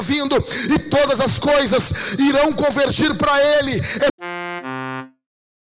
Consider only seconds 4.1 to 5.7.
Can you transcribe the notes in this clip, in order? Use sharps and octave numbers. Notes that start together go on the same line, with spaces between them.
F3
C3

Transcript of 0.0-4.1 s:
está vindo e todas as coisas irão convergir para Ele. É